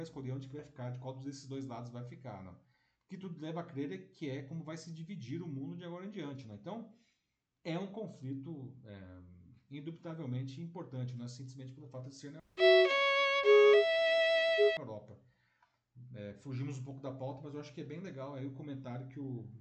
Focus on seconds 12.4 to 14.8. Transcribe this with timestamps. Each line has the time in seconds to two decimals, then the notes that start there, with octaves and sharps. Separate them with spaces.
12.59 F#4 E5
12.87 C#5
13.45 G#4 C#5
13.73 E5
14.58 G#4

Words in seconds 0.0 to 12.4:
escolher onde vai ficar, de qual desses dois lados vai ficar. Não? Que tudo leva a crer que é como vai se dividir o mundo de agora em diante. Não? Então, é um conflito é, indubitavelmente importante, não é simplesmente pelo fato de ser na